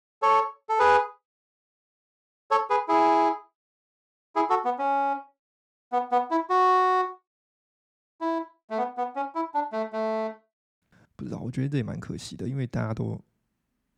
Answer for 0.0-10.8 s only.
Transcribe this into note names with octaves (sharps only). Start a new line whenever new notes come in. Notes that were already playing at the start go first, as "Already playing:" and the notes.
A4 C#5
A4
G#4 B4
A4 C#5
G#4 B4
E4 G#4
E4 G#4
F#4 A4
B3
C#4
B3
B3
E4
F#4
E4
A3
B3
B3
C#4
E4
D4
A3
A3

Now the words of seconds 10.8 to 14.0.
不知道，我觉得这也蛮可惜的，因为大家都